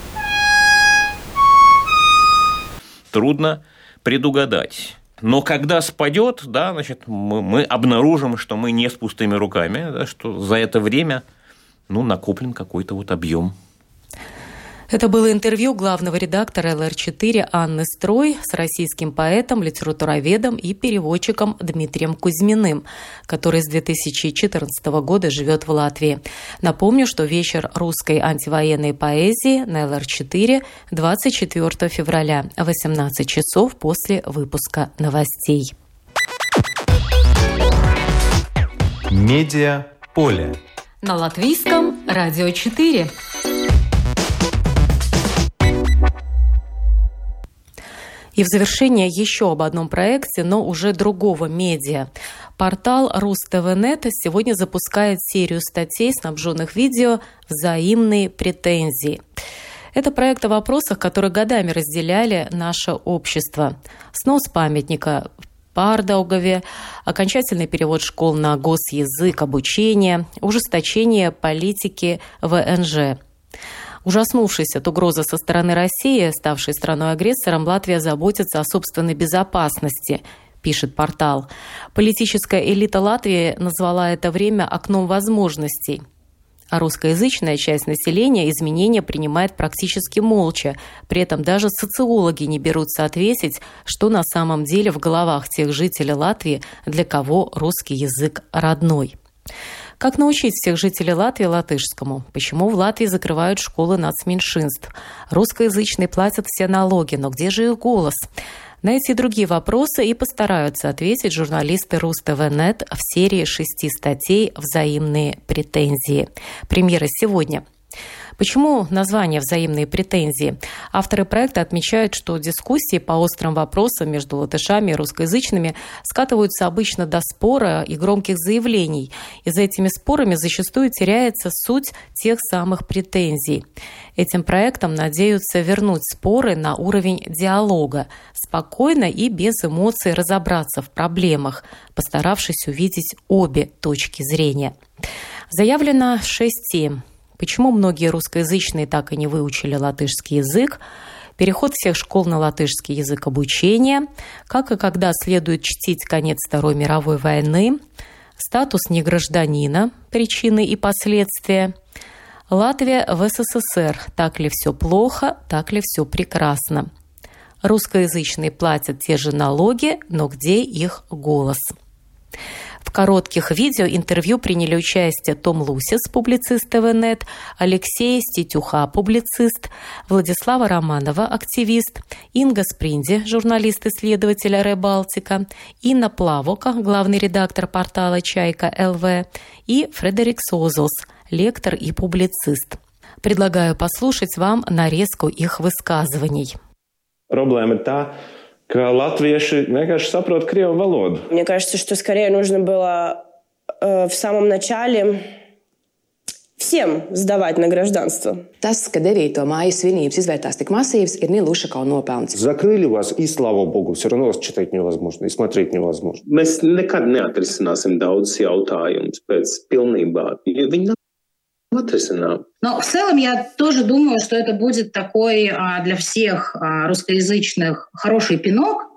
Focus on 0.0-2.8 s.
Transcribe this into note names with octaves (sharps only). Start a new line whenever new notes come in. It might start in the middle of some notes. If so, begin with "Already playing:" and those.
G#5
C#6
D#6